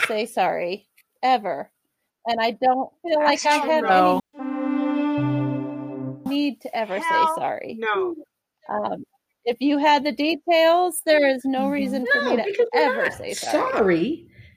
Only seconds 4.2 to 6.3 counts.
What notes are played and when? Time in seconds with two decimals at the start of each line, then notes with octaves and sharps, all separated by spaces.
4.39 C4 D4
5.17 C3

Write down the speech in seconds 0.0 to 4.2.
say sorry. Ever. And I don't feel like I have true. any